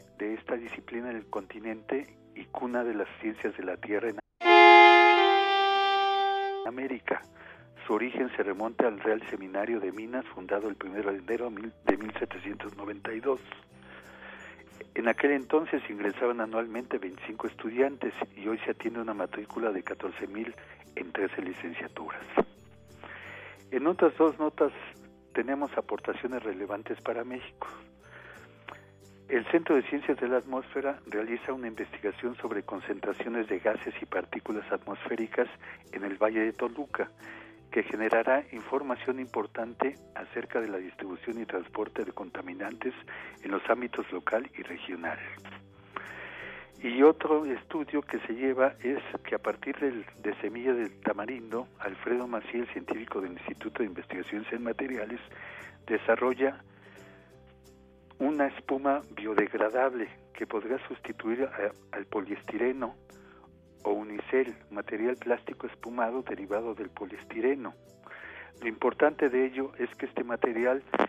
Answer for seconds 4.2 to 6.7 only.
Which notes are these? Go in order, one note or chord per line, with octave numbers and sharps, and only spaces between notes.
F4 G#4
G4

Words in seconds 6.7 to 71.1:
América su origen se remonta al Real Seminario de Minas, fundado el 1 de enero de 1792. En aquel entonces ingresaban anualmente 25 estudiantes y hoy se atiende una matrícula de 14.000 en 13 licenciaturas. En otras dos notas tenemos aportaciones relevantes para México. El Centro de Ciencias de la Atmósfera realiza una investigación sobre concentraciones de gases y partículas atmosféricas en el Valle de Toluca que generará información importante acerca de la distribución y transporte de contaminantes en los ámbitos local y regional. Y otro estudio que se lleva es que a partir del, de semilla del tamarindo, Alfredo Maciel, científico del Instituto de Investigaciones en Materiales, desarrolla una espuma biodegradable que podrá sustituir al poliestireno o unicel, material plástico espumado derivado del poliestireno. Lo importante de ello es que este material